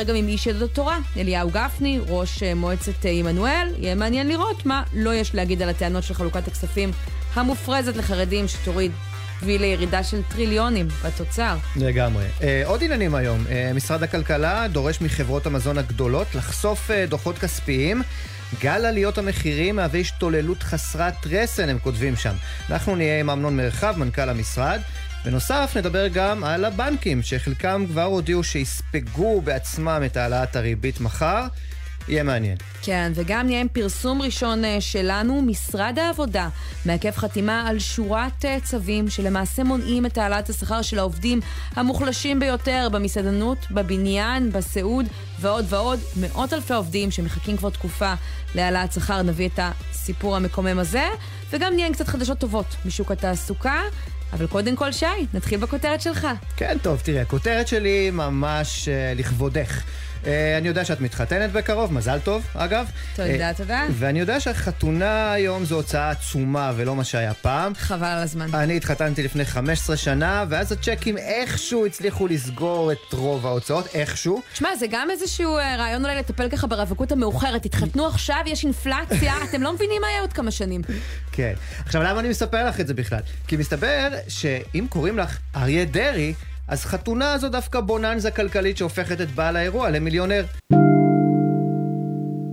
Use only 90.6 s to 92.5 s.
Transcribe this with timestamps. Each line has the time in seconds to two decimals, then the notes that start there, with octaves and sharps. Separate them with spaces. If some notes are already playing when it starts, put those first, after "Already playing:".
90.71 D3 G3 E4 F5